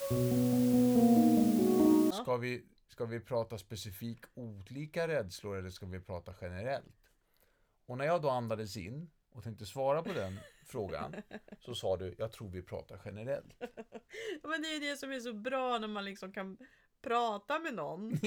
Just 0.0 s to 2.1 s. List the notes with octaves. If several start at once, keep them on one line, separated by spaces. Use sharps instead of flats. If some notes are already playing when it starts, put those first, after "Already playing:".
Already playing: C#5
B2
B3
B3
B3
A#3
D#4
G#3
F#4
D#4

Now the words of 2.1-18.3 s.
Ska, vi, ska vi prata specifikt olika rädslor eller ska vi prata generellt? Och när jag då andades in och tänkte svara på den frågan så sa du, jag tror vi pratar generellt. Men det är det som är så bra när man liksom kan prata med någon.